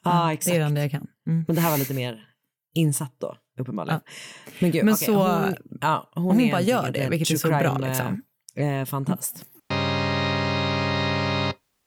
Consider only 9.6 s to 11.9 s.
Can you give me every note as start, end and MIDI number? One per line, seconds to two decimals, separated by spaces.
9.70 11.51 43
9.70 11.51 49
9.70 11.51 72
9.70 11.51 75
9.70 11.51 82